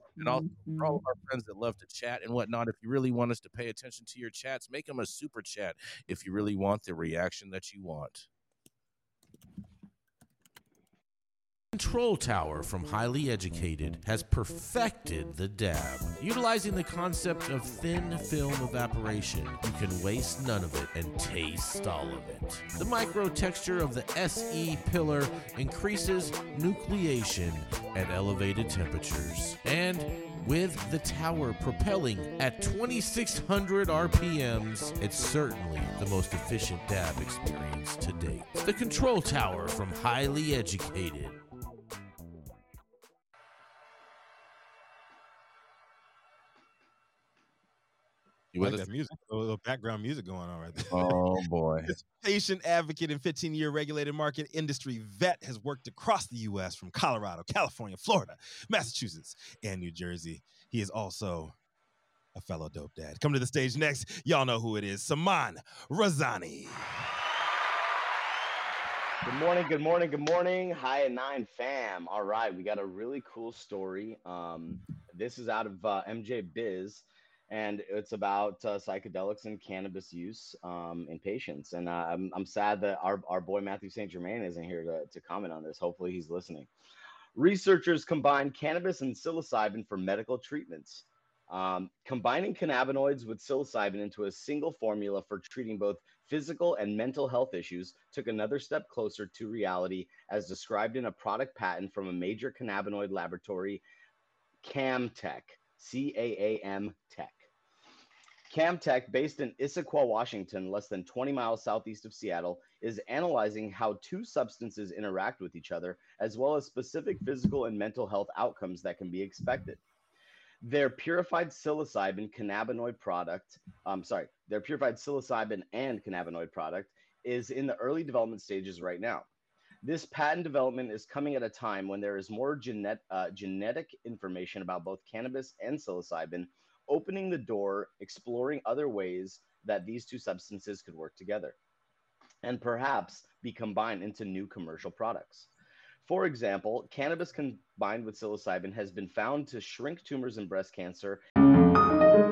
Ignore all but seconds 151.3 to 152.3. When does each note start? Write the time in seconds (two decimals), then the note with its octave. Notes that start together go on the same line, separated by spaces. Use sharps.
151.36 C#2
151.54 F2
151.75 D#6
151.90 D#4
152.01 D#5
152.14 G#3